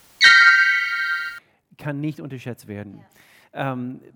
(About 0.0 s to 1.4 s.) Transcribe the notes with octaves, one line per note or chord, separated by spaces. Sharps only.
F6 G6 A#6 B6 C#7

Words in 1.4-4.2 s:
kann nicht unterschätzt werden. Ja. Ähm,